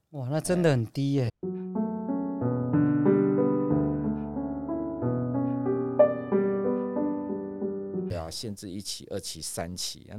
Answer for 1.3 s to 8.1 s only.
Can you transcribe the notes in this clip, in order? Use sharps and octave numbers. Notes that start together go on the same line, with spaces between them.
F#3
A3
C#4
B2
D3
G3
B3
D2
A3
C#4
E4
B2
C#4
G4
D5
G3
B3
D4
G3
G3
F#3